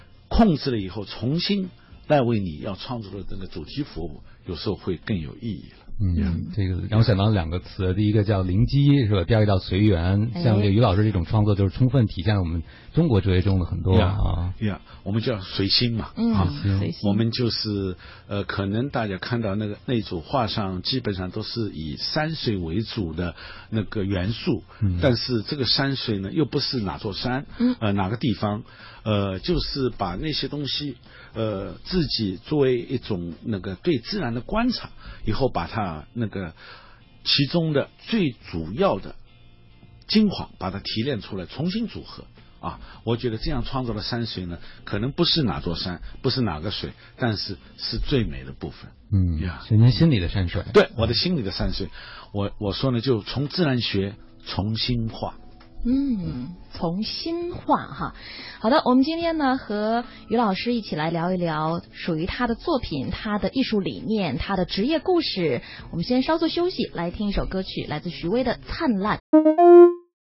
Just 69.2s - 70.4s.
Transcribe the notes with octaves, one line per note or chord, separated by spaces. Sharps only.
D#4
D#4
F4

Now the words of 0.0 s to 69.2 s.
控制了以后，重新来为你要创作的这个主题服务，有时候会更有意义了。嗯，这个让我想到两个词，第一个叫灵机，是吧？第二个叫随缘。像这个于老师这种创作，就是充分体现了我们中国哲学中的很多啊。呀，我们叫随心嘛。嗯，随心。我们就是呃，可能大家看到那个那组画上，基本上都是以山水为主的那个元素。嗯。但是这个山水呢，又不是哪座山，呃，哪个地方，呃，就是把那些东西，呃，自己作为一种那个对自然的观察，以后把它。啊，那个其中的最主要的精华，把它提炼出来，重新组合啊！我觉得这样创造的山水呢，可能不是哪座山，不是哪个水，但是是最美的部分。嗯呀，是您心里的山水。对，我的心里的山水。我我说呢，就从自然学重新画。嗯，从新画哈。好的，我们今天呢和于老师一起来聊一聊属于他的作品、他的艺术理念、他的职业故事。我们先稍作休息，来听一首歌曲，来自徐巍的《灿烂》。